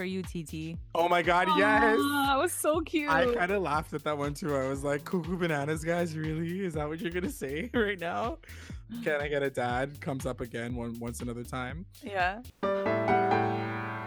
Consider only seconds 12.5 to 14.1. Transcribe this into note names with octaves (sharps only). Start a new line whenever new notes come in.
G3 D5
A2 E5
G3 F#5
A2 G5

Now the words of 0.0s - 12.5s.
you, TT. Oh my god, yes. It was so cute. I kind of laughed at that one too. I was like, "Cuckoo bananas, guys, really? Is that what you're gonna say right now?" Can I get a dad? Comes up again one once another time. yeah.